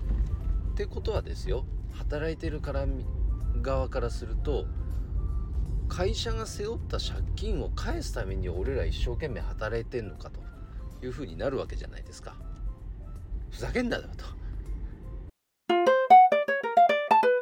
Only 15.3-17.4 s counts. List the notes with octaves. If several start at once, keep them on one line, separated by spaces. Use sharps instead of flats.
F4
C5
F#5
D5
C#5
A#4
F5
D5
A5
B4